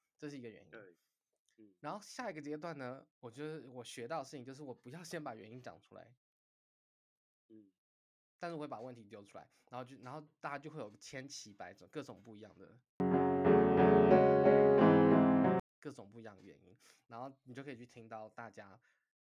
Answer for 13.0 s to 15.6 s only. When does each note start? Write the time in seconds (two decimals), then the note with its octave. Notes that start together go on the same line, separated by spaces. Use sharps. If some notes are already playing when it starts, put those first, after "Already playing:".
Already playing: F#2 C#3 F#3
13.11 F#2 C#3 F#3
13.45 E2 C#3 F#3 A3
13.77 E2 C#3 F#3 A3
14.10 C#3 G#3 C#4 F#4
14.44 C#3 G#3 C#4 F#4
14.78 G#2 E3 G#3 C4
15.11 G#2 E3 G#3 C4
15.44 C3 F#3 C4